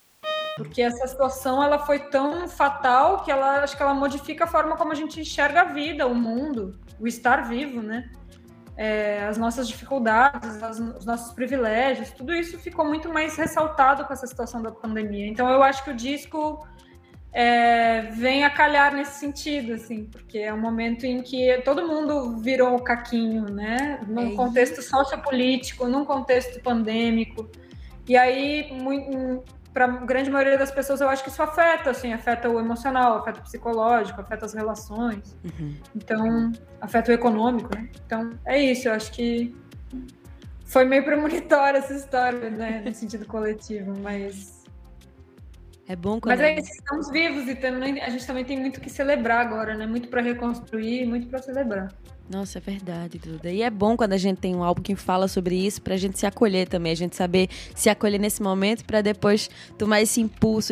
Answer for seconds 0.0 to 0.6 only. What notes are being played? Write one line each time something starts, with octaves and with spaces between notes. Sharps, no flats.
D#5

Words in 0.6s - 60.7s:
Porque essa situação ela foi tão fatal que ela acho que ela modifica a forma como a gente enxerga a vida, o mundo, o estar vivo, né? é, as nossas dificuldades, as, os nossos privilégios, tudo isso ficou muito mais ressaltado com essa situação da pandemia. Então eu acho que o disco é, vem a calhar nesse sentido, assim, porque é um momento em que todo mundo virou o caquinho, né? Num é contexto sociopolítico, num contexto pandêmico. E aí, muito, para a grande maioria das pessoas, eu acho que isso afeta, assim, afeta o emocional, afeta o psicológico, afeta as relações. Uhum. Então, afeta o econômico, né? Então, é isso, eu acho que foi meio premonitória essa história, né, no sentido coletivo, mas... É bom quando... Mas é isso, estamos vivos e também, a gente também tem muito que celebrar agora, né? Muito para reconstruir, muito para celebrar. Nossa, é verdade, Duda. E é bom quando a gente tem um álbum que fala sobre isso, pra gente se acolher também, a gente saber se acolher nesse momento para depois tomar esse impulso